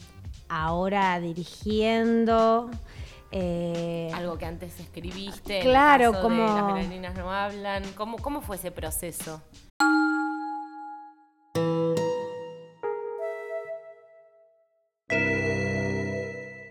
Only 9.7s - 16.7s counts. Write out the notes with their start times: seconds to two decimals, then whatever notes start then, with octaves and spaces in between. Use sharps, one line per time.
9.80 D#4 G#5 F6
11.55 E3
11.97 A#5
12.83 G#4 A#4
13.20 E5
15.10 C2 G2 A#4 B4 E5 B6 E7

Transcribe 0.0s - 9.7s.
ahora dirigiendo. eh, Algo que antes escribiste. Claro, en el como- De las bailarinas no hablan. ¿Cómo, ¿Cómo fue ese proceso?